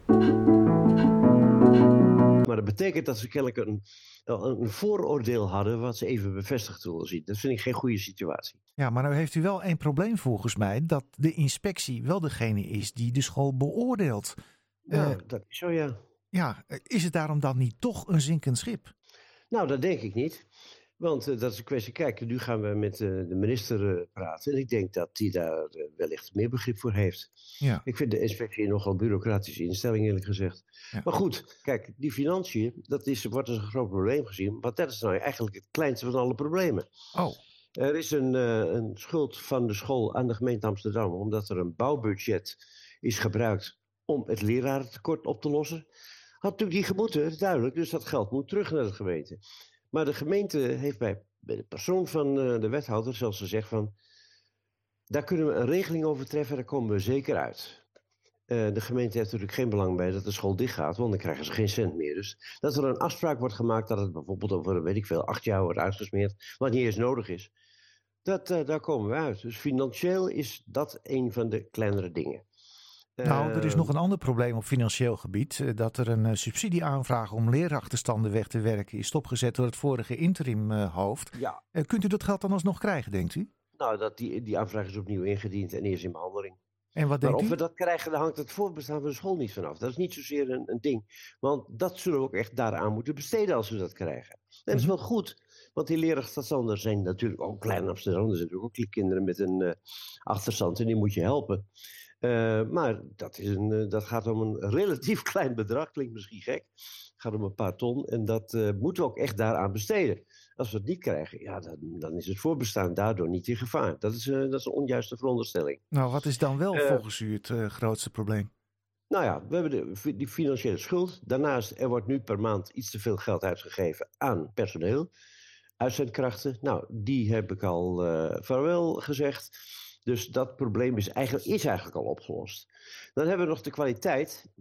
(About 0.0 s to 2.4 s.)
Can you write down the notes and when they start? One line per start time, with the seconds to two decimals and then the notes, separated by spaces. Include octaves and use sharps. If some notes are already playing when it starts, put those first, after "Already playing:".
0.09 A2 F#4
0.28 A2
0.47 A2 E4
0.66 E3
0.85 A3
1.04 A3
1.23 B2
1.43 A3
1.61 B2 F#4
1.81 B2
2.00 F#3
2.18 B2